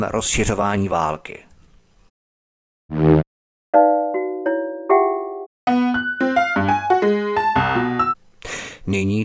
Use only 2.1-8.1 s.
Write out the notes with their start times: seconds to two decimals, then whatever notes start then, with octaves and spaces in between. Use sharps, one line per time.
2.89 D#2
3.74 D#4 B4 D5 F5
4.14 F#4
4.46 E4 C#5
4.89 F4 G4 G#4 E5 F#5 G5
5.67 B3
5.94 F#6
6.21 C4
6.36 F5
6.56 G2
6.69 G#5
6.90 F#4
7.02 G#3
7.36 A5
7.56 C2
7.75 B2
7.99 E6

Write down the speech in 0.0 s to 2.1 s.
rozšiřování války.